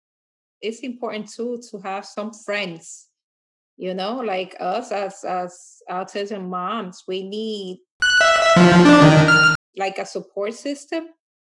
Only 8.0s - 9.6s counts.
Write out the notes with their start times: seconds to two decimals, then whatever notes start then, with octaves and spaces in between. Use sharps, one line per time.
8.02 F#6
8.21 E5
8.42 E5
8.56 F3
8.85 D4
9.02 D#3
9.28 F6